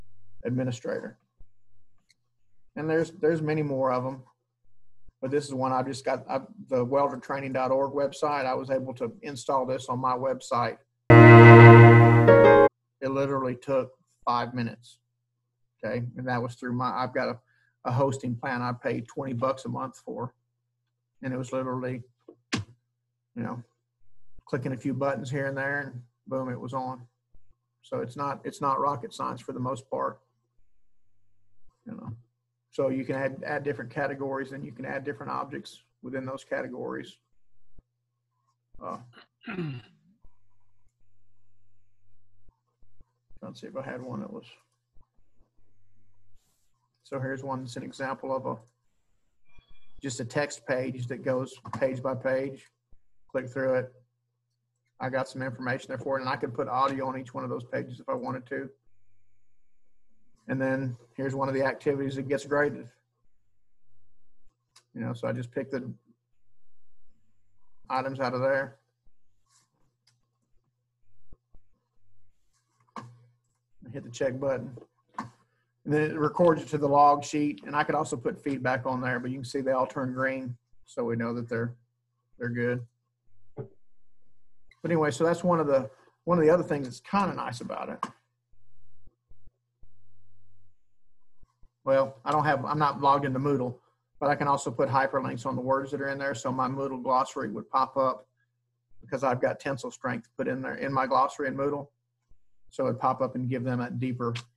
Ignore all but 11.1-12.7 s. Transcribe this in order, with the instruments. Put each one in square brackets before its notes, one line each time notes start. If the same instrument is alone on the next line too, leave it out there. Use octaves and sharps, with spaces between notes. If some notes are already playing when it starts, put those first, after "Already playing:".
Already playing: [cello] A#2 [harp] D#4
[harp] A#4 C#5
G#4 C5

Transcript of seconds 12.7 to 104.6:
It literally took five minutes. Okay, and that was through my. I've got a, a hosting plan I paid twenty bucks a month for, and it was literally, you know, clicking a few buttons here and there, and boom, it was on. So it's not it's not rocket science for the most part. You know, so you can add add different categories, and you can add different objects within those categories. Uh, let's see if I had one that was. So here's one that's an example of a just a text page that goes page by page. Click through it. I got some information there for it, and I could put audio on each one of those pages if I wanted to. And then here's one of the activities that gets graded. You know, so I just pick the items out of there. Hit the check button. And then it records it to the log sheet, and I could also put feedback on there, but you can see they all turn green, so we know that they're they're good. But anyway, so that's one of the one of the other things that's kind of nice about it. Well, I don't have I'm not logged into Moodle, but I can also put hyperlinks on the words that are in there, so my Moodle glossary would pop up because I've got tensile strength put in there in my glossary in Moodle, so it'd pop up and give them a deeper